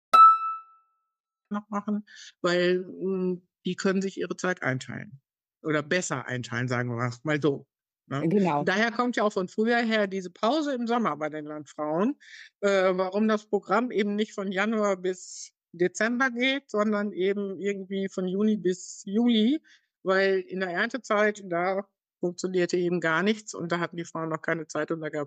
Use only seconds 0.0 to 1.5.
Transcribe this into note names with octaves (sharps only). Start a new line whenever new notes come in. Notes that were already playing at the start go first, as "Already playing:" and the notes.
E6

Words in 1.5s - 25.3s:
noch machen, weil hm, die können sich ihre Zeit einteilen. Oder besser einteilen, sagen wir mal so. Ne? Genau. Daher kommt ja auch von früher her diese Pause im Sommer bei den Landfrauen, äh, warum das Programm eben nicht von Januar bis Dezember geht, sondern eben irgendwie von Juni bis Juli, weil in der Erntezeit, da funktionierte eben gar nichts und da hatten die Frauen noch keine Zeit und da gab